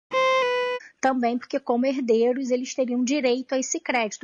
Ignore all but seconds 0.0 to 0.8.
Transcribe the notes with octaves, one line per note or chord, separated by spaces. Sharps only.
C5
B4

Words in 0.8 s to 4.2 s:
também, porque como herdeiros eles teriam direito a esse crédito.